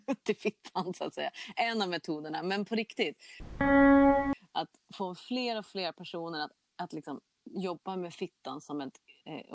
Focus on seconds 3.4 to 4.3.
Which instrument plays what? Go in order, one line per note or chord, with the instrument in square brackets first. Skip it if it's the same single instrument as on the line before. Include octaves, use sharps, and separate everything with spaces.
[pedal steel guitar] C#4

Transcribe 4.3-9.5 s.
att få fler och fler personer att, att liksom jobba med fittan som ett eh,